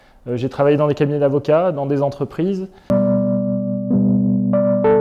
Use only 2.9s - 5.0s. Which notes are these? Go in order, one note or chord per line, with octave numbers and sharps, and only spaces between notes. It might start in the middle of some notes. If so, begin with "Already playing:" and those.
Already playing: B2 G3 B3 D5
B2 G3 B3
D5
A4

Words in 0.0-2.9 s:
Euh, j'ai travaillé dans des cabinets d'avocats, dans des entreprises.